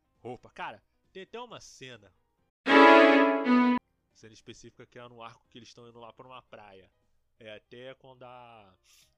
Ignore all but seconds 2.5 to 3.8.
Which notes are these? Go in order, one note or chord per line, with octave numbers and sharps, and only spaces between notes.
C#4 D4 E4 G#4 A4
B3